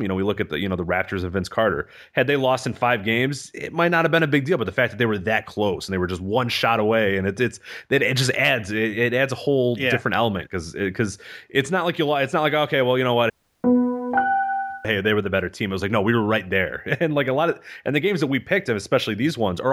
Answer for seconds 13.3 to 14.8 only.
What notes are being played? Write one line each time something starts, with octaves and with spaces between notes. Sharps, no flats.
B3
G5 F#6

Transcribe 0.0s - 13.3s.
You know we look at the you know the Raptors of Vince Carter. Had they lost in 5 games it might not have been a big deal but the fact that they were that close and they were just one shot away and it, it's it, it just adds it, it adds a whole Yeah. different element cuz cuz it's not like you it's not like okay well you know what?